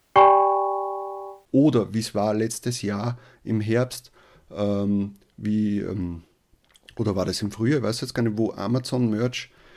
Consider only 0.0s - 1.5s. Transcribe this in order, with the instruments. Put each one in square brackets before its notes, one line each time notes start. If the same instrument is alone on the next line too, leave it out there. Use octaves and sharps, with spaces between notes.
[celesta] G4 D5 G5 G#5 B5 C#6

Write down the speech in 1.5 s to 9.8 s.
Oder wie es war letztes Jahr im Herbst, ähm, wie, ähm, oder war das im Frühjahr, ich weiß jetzt gar nicht, wo Amazon Merch